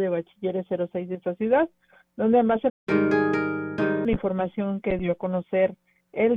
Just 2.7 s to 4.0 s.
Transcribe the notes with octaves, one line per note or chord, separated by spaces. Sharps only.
G#2 D#3 G3 A#4
G#4
A#4
G#2 D#3 G3 D#4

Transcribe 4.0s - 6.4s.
la información que dio a conocer el